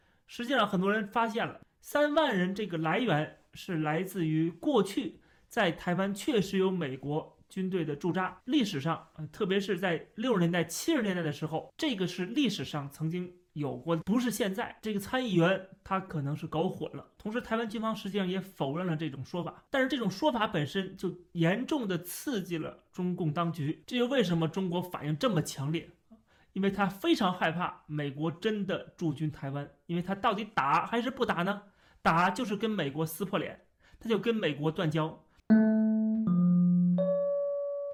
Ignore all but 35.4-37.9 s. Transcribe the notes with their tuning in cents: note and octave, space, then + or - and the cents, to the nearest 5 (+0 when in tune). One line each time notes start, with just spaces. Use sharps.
A3 -10
F3 +25
C#5 +45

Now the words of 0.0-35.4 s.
实际上，很多人发现了三万人这个来源是来自于过去在台湾确实有美国军队的驻扎。历史上，呃，特别是在六十年代、七十年代的时候，这个是历史上曾经有过，不是现在。这个参议员他可能是搞混了。同时，台湾军方实际上也否认了这种说法。但是，这种说法本身就严重的刺激了中共当局。这就为什么中国反应这么强烈。因为他非常害怕美国真的驻军台湾，因为他到底打还是不打呢？打就是跟美国撕破脸，他就跟美国断交，